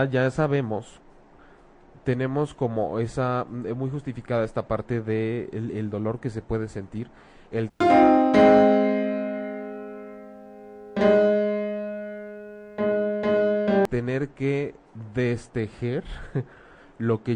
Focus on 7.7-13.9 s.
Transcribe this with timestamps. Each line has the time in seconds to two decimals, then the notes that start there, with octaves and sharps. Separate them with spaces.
7.80 F4
7.90 C4 D#4
8.34 G#3 C4
10.96 G3
11.01 G#3
12.78 G#3
13.23 G#3
13.68 G3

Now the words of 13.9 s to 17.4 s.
tener que destejer lo que